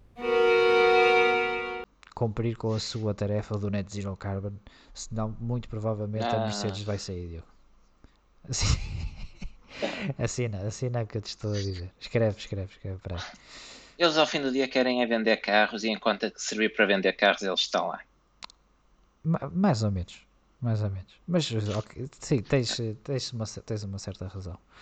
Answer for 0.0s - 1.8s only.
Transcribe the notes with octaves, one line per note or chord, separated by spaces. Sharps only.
B3 F#4 A#4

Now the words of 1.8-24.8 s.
cumprir com a sua tarefa do net zero carbon, senão muito provavelmente a Ah. Mercedes vai sair, Diogo. Assim- Assina, assina o que eu te estou a dizer. Escreve, escreve, escreve para. Eles ao fim do dia querem é vender carros e enquanto é servir para vender carros eles estão lá. Ma- Mais ou menos. Mais ou menos. Mas ok, sim, tens, tens, uma, tens uma certa razão.